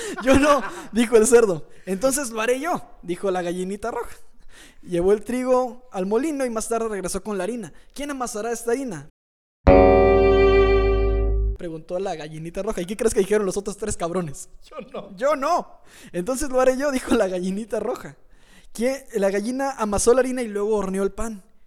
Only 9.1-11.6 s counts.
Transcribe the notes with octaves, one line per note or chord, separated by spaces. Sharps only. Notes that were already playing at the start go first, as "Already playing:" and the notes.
G#1 F#2 G4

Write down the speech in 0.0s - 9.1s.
Yo no, dijo el cerdo. Entonces lo haré yo, dijo la gallinita roja. Llevó el trigo al molino y más tarde regresó con la harina. ¿Quién amasará esta harina?